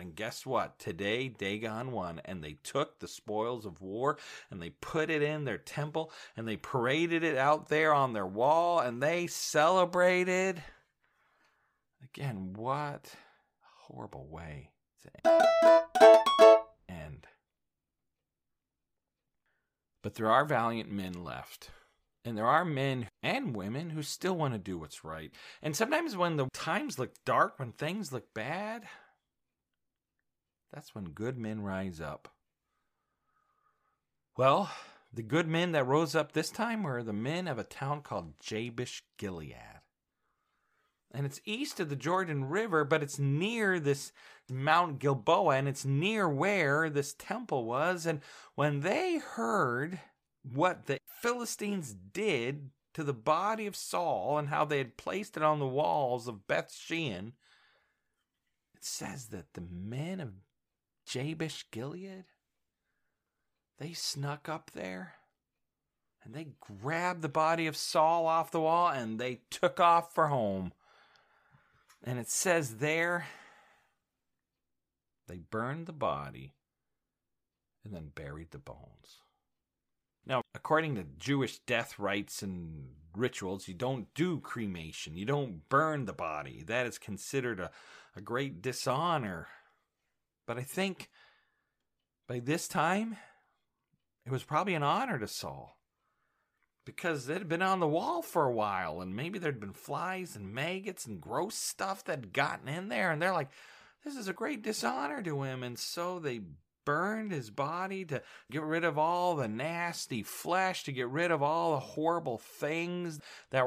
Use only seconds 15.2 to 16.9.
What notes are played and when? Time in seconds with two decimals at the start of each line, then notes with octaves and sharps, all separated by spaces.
15.25 E4 B4 D5 F#5
15.40 F#5
15.43 E5
15.62 E4 B4 D5
15.95 F#5
16.00 E4 A4 C#5 G5
16.14 A5
16.26 C#6
16.39 E4 A4 C#5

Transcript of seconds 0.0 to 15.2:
And guess what? Today, Dagon won, and they took the spoils of war and they put it in their temple and they paraded it out there on their wall and they celebrated. Again, what a horrible way to